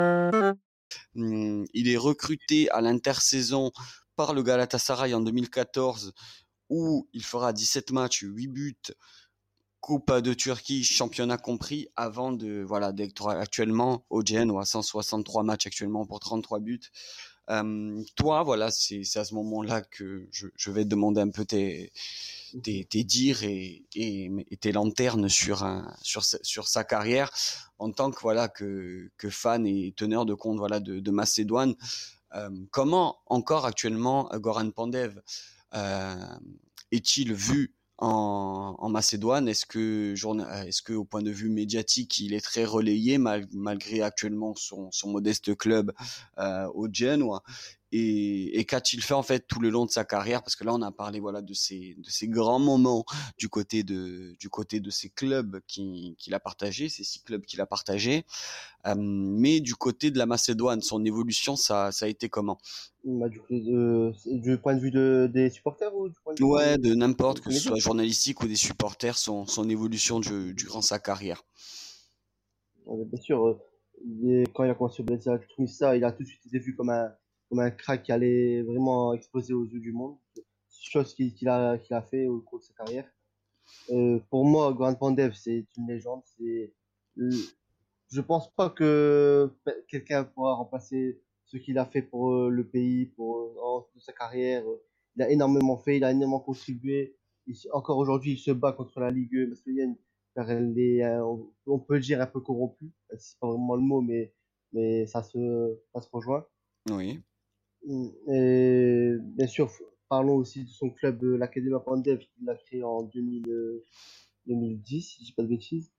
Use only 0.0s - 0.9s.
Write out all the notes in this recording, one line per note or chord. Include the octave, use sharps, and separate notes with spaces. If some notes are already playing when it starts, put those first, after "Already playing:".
Already playing: F3
A3
G3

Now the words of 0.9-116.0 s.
Hum, il est recruté à l'intersaison par le Galatasaray en 2014 où il fera 17 matchs, 8 buts, Coupe de Turquie, championnat compris, avant de voilà d'être actuellement au à 163 matchs actuellement pour 33 buts. Euh, toi, voilà, c'est à ce moment-là que je, je, vais te demander un peu tes, tes, tes dires et, et, et, tes lanternes sur, un, sur, sur sa carrière en tant que voilà que, que fan et teneur de compte voilà de, de Macédoine. Euh, comment encore actuellement Goran Pandev euh, est-il vu en, Macédoine Est-ce que, est-ce que, au point de vue médiatique, il est très relayé malgré actuellement son, modeste club euh, au Genoa? Et, et qu'a-t-il fait en fait tout le long de sa carrière? Parce que là, on a parlé voilà de ces de ces grands moments du côté de du côté de ces clubs qui qu'il a partagé, ces six clubs qu'il a partagé. Euh, mais du côté de la Macédoine, son évolution, ça ça a été comment? Bah, du, de, du point de vue de, des supporters ou du point de vue Ouais, de n'importe que ce soit journalistique ou des supporters, son son évolution du, durant sa carrière. bien sûr, euh, quand il a commencé au blesser avec ça, il a tout de suite été vu comme un comme un crack qui allait vraiment exploser aux yeux du monde. Chose qu'il a, qu'il a fait au cours de sa carrière. Euh, pour moi, Goran Pandev, c'est une légende. C'est, je pense pas que quelqu'un pourra remplacer ce qu'il a fait pour euh, le pays, pour euh, sa carrière. Il a énormément fait, il a énormément contribué. encore aujourd'hui, il se bat contre la Ligue macédonienne car elle est, on, peut le dire un peu corrompue. C'est pas vraiment le mot, mais mais ça se ça se rejoint. Oui. Et bien sûr, parlons aussi de son club, euh, l'Académie Pandev, qu'il a créé en 2000, 2010, si je dis pas de bêtises.